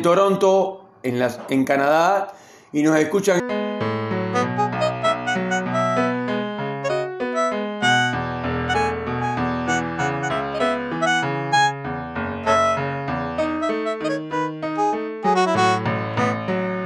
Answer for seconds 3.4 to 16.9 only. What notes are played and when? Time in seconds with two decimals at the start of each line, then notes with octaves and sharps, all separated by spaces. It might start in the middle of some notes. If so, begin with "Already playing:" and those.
Already playing: B3
3.49 G#3
3.81 A2
4.11 F#3
4.34 B3
4.42 B2
4.58 G#4
4.72 B1
4.81 D#5
5.04 B1 E5
5.27 F#5
5.35 F#3
5.51 F#5
5.66 B2
5.74 E5
5.97 B3
6.28 G#3
6.58 C#3
6.84 C#5
6.89 F#4 D#5
7.20 B3
7.35 E5
7.51 G#3
7.82 B2 F#5
8.13 E2
8.44 E1
8.69 F#5
8.74 A3 G#5
9.06 B2
9.21 G#5
9.37 E2
9.67 E3 F#5
9.98 C#3 F#5
10.23 F#5
10.30 C#2 E5
10.54 D#5
10.60 B3 E5
10.91 E3
11.02 E5
11.06 F#5
11.22 C#3
11.53 C#3 G#5
11.84 E2
12.15 F#1
12.46 F#1 A4 C#5 E5
12.77 C#3
13.08 E2
13.38 D#4 D#5
13.62 E5
13.69 A3
13.85 E5
14.00 D#3 D#5
14.09 C#5
14.31 D#3 B4
14.62 D#4
14.78 G#4
14.93 A3
15.24 F#3 G#4
15.35 F#4
15.46 E4
15.55 A2 F#4
15.86 A1
16.16 A1 B3
16.48 F#3